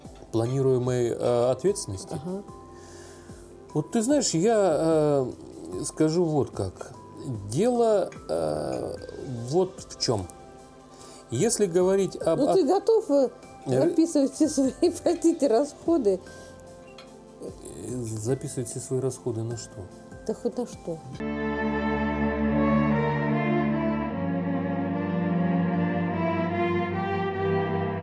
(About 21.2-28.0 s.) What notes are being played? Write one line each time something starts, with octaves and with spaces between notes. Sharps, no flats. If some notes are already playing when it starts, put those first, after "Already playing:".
Already playing: D2 D3 A3 A4
C#5
A#4
F4
E4
G2 F3 A#3 C#4
D4
C#4
D4
E4
F4
G4
G2 E3 A#3 G4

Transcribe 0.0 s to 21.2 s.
Планируемой э, ответственности. Ага. Вот ты знаешь, я э, скажу вот как. Дело э, вот в чем. Если говорить об... Ну ты готов э, Э, все свои, простите, расходы? Записывать все свои расходы на что? Да хоть на что?